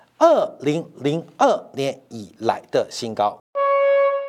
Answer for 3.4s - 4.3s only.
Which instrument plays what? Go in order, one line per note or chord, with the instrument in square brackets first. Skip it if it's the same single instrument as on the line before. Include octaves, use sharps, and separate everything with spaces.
[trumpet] C#5